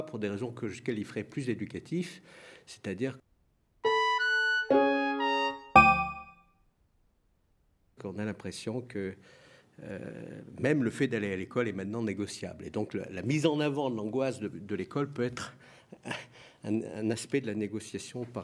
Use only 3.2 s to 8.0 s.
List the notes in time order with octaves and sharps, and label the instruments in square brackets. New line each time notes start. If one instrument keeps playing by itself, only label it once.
[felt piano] A4 [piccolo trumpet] B5
[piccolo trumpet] F#6
[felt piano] C#4 G#4 [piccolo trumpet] G#5
[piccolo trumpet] A#5
[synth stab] D2 F3 G5 D6 D#7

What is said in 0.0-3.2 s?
pour des raisons que je qualifierais plus éducatifs, c'est-à-dire